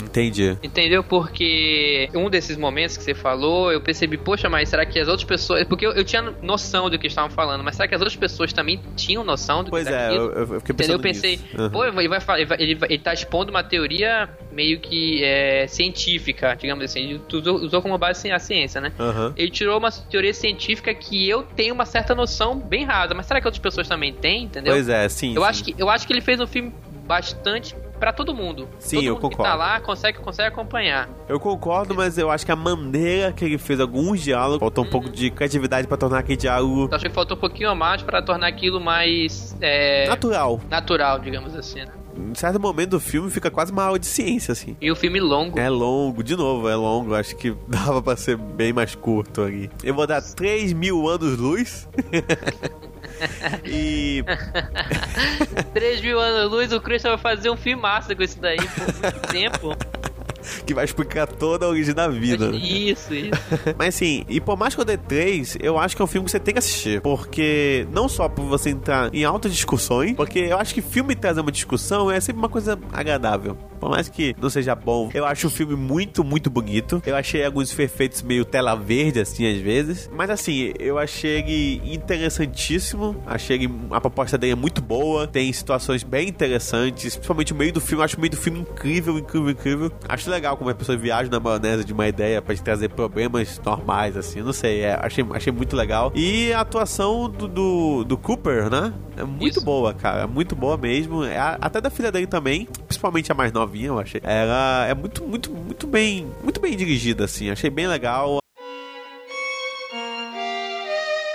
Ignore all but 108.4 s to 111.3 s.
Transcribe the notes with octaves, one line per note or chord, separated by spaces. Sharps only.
C#4 B4
C5 C#6
A#3 F6
G4 F5
D#5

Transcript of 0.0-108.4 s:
Entendi. Entendeu? Porque um desses momentos que você falou, eu percebi, poxa, mas será que as outras pessoas. Porque eu, eu tinha noção do que estavam falando, mas será que as outras pessoas também tinham noção do Pois que era é, aquilo? eu, eu fiquei Entendeu? pensando Eu pensei. Uhum. pô, ele vai, ele, vai, ele, vai- ele tá expondo uma teoria meio que é, científica, digamos assim. Ele usou, usou como base a ciência, né? Aham. Ele tirou uma teoria científica que eu tenho uma certa noção bem rasa, mas será que outras pessoas também têm, entendeu? Pois é, sim. Eu sim. acho, que, eu acho que ele fez um filme bastante pra todo mundo. Sim, todo eu mundo concordo. que tá lá consegue, consegue acompanhar. Eu concordo, mas eu acho que a maneira que ele fez alguns diálogos faltou um pouco de criatividade pra tornar aquele diálogo Eu acho que faltou um pouquinho a mais pra tornar aquilo mais é, natural. natural, digamos assim. Né? Em certo momento do filme fica quase uma aula de ciência, assim. E o filme longo. É longo, de novo, é longo. Acho que dava pra ser bem mais curto ali. Eu vou dar 3 mil anos-luz. e 3 mil anos luz, o Christian vai fazer um filme massa com isso daí por muito tempo. que vai explicar toda a origem da vida. Isso, isso. Mas assim, e por mais que eu dê 3, eu acho que é um filme que você tem que assistir. Porque não só por você entrar em altas discussões, porque eu acho que filme trazer uma discussão é sempre uma coisa agradável. Por mais que não seja bom, eu acho o filme muito, muito bonito. Eu achei alguns efeitos meio tela verde, assim, às vezes. Mas assim, eu achei ele interessantíssimo. Achei a proposta dele é muito boa. Tem situações bem interessantes. Principalmente o meio do filme. Eu acho o meio do filme incrível, incrível, incrível. Acho legal como a pessoa viaja na maionese de uma ideia pra te trazer problemas normais, assim. Não sei, é, achei, achei muito legal. E a atuação do, do, do Cooper, né? É muito Isso. boa, cara. Muito boa mesmo. É, a- até da filha dele também, principalmente a mais novinha, eu achei. Ela é muito, muito, muito bem, muito bem dirigida, assim. Achei bem legal.